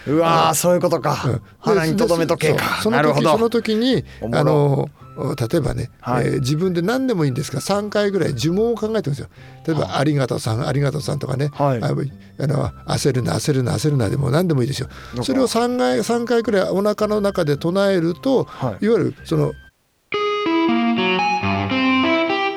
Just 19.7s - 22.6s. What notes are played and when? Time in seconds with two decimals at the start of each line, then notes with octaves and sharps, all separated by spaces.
20.14 G#4
20.46 E4
20.69 A#3
20.98 F#3
21.19 G#5
21.43 G2
21.71 C4
22.04 E4
22.30 G4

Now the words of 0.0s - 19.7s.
うわそういうことか。うん、腹に留めとけか。その時その時にあの例えばね、はい、えー、自分で何でもいいんですが3回ぐらい呪文を考えてるんですよ。例えば、ありがとうさんありがとうさんとかね、はい、あの焦るな焦るな焦るなでも何でもいいですよ。それを3回 ,3 回ぐらいお腹の中で唱えると、はい、いわゆるその